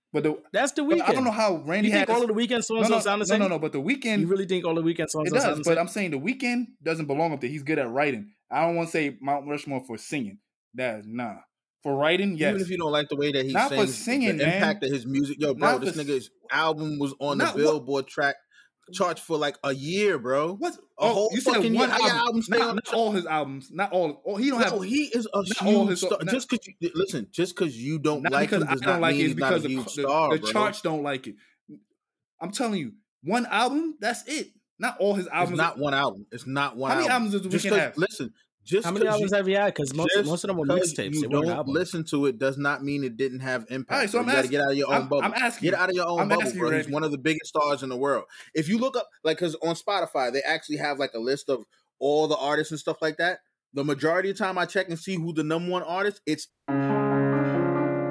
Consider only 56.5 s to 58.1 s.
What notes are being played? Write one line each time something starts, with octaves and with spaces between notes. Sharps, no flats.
C#3
G#3
C#3
D4
F3
D4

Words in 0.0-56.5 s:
but the That's the but Weeknd. I don't know how Randy You think had all of the Weeknd songs no, no, don't sound the no, same? no, no, but the Weeknd You really think all the Weeknd songs it don't sound does. the But same? I'm saying the Weeknd doesn't belong up there. He's good at writing. I don't want to say Mount Rushmore for singing. That nah for writing. Yes, Even if you don't like the way that he Not for singing, the man. impact of his music, yo, bro, Not this for- nigga's album was on the Not what- Billboard track charts for like a year, bro. What? A Oh, whole you fucking one year. Album. album stay not, on not all his albums. Not all. all he don't No, have. he is a huge his- star. not- just because you listen, just because you don't like him I does don't not like mean it. he's It's not because a the, the, star, the bro. charts don't like it. I'm telling you, one album. That's it. Not all his It's albums. not one album. It's not one How many albums does the Just Weeknd 'cause- have? Listen, just How many albums you, have you had? Because most, most of them were 'cause mixtapes. You They weren't don't albums. listen to it does not mean it didn't have impact. All right, so. I'm you got to asking- get out of your own I'm- bubble. I'm asking Get out of your own I'm bubble, asking you, bro. He's one of the biggest stars in the world. If you look up, like, because on Spotify they actually have like a list of all the artists and stuff like that. The majority of the time I check and see who the number one artist, it's